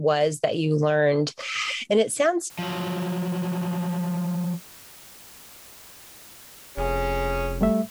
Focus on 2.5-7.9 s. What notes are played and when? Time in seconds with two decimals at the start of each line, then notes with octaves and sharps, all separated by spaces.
2.59 F3 F#3
6.77 F1 C#4 G#4
7.61 G3 A3 E5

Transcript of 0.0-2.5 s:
was that you learned. And it sounds